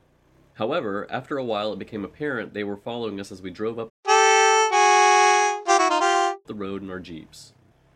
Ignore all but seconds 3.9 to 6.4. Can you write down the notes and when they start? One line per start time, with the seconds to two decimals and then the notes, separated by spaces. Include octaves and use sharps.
4.08 G4 A4
4.72 F#4 G#4
5.68 F4 G4
5.79 E4 F#4
5.90 D#4 F4
6.00 F4 G4